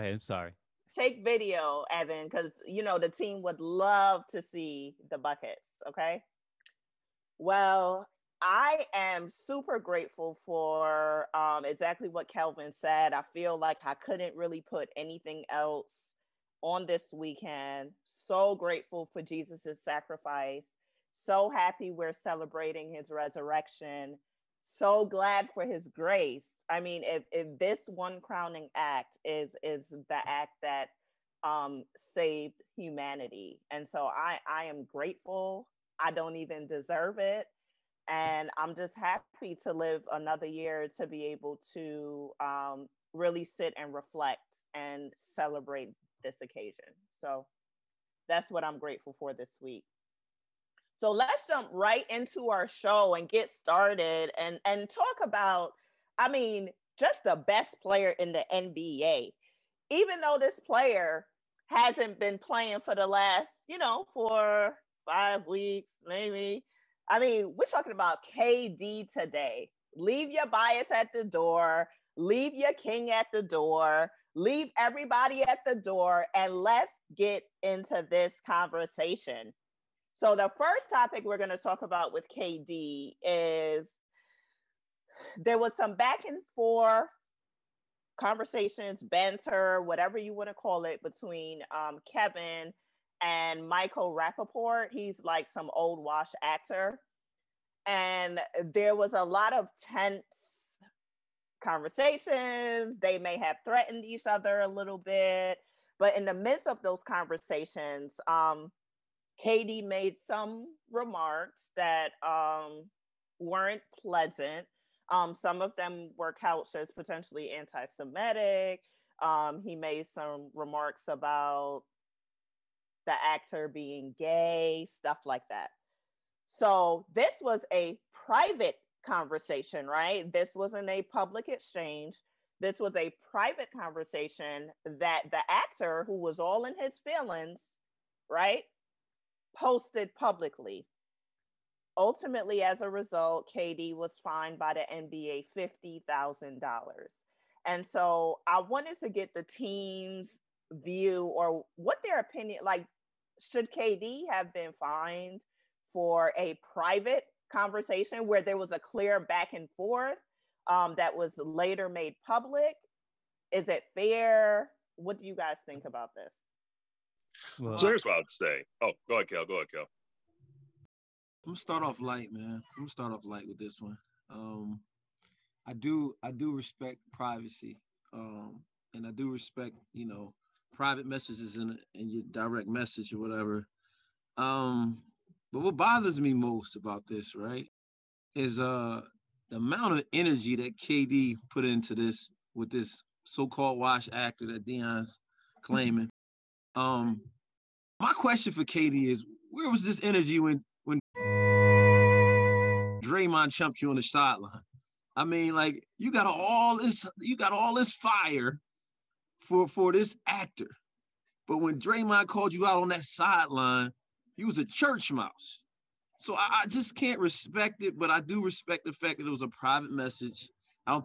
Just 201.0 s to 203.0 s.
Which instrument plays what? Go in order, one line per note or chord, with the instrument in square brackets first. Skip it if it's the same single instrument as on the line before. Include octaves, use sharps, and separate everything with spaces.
[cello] G#2 B4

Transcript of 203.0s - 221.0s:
Draymond chumped you on the sideline? I mean, like you got all this, you got all this fire for for this actor, but when Draymond called you out on that sideline, he was a church mouse. So I, I, just can't respect it, but I do respect the fact that it was a private message. I don't